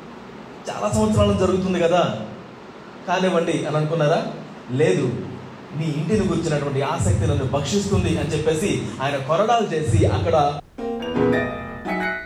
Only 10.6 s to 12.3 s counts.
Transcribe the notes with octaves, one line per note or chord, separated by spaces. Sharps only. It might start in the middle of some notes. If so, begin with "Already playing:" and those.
A#3 C4
E2 E3 F7
E2 A#2 C#3 F3 G#3 B3
F1 B1 D#5 A6 A#6 D7
F#3 D#4 E5 G#5 B6 C#7
F#6 A#6 C7 C#7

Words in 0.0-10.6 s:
చాలా సంవత్సరాలు జరుగుతుంది కదా. కానివ్వండి అని అనుకున్నారా? లేదు. నీ ఇంటిని గురించినటువంటి ఆసక్తులను భక్షిస్తుంది అని చెప్పేసి ఆయన కొరడాలు చేసి అక్కడ